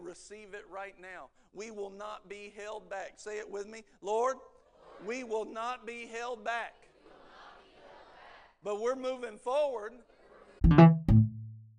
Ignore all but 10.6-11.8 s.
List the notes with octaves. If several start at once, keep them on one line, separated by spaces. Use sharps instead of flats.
E3
D3
E3
A2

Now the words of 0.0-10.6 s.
receive it right now. We will not be held back. Say it with me. Lord, we will not be held back. But we're moving forward